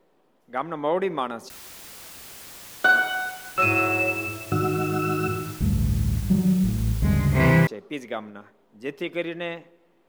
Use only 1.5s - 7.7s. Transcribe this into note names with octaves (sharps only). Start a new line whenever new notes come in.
F#5
G#2 F#3 E4 E6 D#7 E7
G#2 D#3 F#4 E6
A1 D2 G2
D#3 F#3 G3
A1
D2 G2 C#3 G#3
C3 E3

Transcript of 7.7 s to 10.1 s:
છે, પીજ ગામના. જેથી કરીને